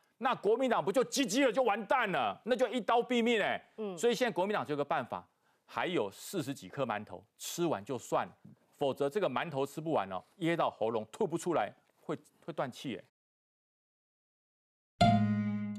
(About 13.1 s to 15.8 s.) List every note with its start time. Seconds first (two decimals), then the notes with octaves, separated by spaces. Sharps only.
15.01 A2 G#3 A3 F5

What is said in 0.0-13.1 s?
那国民党不就 GG 了，就完蛋了？那就一刀毙命哎！嗯，所以现在国民党就有个办法，还有四十几颗馒头，吃完就算了，否则这个馒头吃不完哦，噎到喉咙吐不出来，会会断气哎。